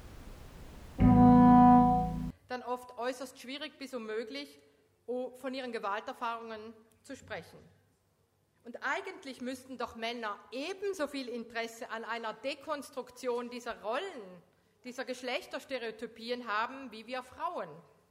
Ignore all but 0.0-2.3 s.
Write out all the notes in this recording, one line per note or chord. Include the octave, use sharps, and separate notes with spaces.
A1 G3 B3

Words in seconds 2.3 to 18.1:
dann oft äußerst schwierig bis unmöglich, von ihren Gewalterfahrungen zu sprechen. Und eigentlich müssten doch Männer ebenso viel Interesse an einer Dekonstruktion dieser Rollen, dieser Geschlechterstereotypien haben, wie wir Frauen.